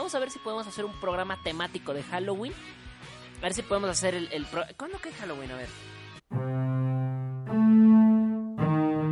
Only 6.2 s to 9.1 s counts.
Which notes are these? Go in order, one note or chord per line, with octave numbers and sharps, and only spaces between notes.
C3
A3
D#3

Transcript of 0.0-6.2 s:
Vamos a ver si podemos hacer un programa temático de Halloween. A ver si podemos hacer el... el pro- ¿Cuándo que Halloween? A ver.